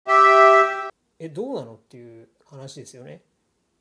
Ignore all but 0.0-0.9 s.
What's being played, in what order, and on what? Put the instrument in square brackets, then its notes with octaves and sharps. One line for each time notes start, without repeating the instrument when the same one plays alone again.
[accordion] G4 E5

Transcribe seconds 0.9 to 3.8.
えどうなのっていう話ですよね。